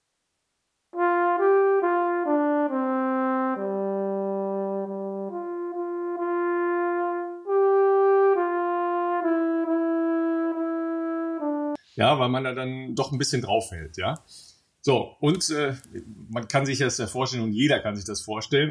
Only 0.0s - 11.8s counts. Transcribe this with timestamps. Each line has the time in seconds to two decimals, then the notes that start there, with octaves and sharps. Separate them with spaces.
0.96 F4
1.39 G4
1.82 F4
2.26 D4
2.69 C4
3.57 G3
4.87 G3
5.30 F4
5.74 F4
6.18 F4
7.48 G4
8.36 F4
9.23 E4
9.66 E4
10.53 E4
11.40 D4